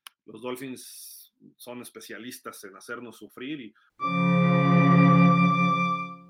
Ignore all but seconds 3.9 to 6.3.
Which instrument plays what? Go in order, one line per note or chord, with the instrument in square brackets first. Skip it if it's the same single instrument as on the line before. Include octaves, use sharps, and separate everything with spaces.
[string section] C#3 F3 [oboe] D6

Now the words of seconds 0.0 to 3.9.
los Dolphins son especialistas en hacernos sufrir y